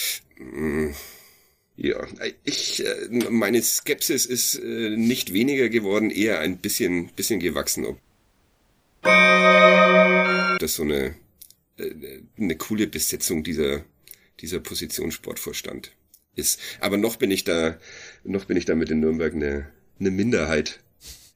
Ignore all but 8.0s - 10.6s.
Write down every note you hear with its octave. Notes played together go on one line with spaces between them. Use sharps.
F#3 C5 D#5 G6 C#7 D7
F6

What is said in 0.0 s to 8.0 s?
Mm, ja, ich, äh, meine Skepsis ist äh, nicht weniger geworden, eher ein bisschen, bisschen gewachsen, ob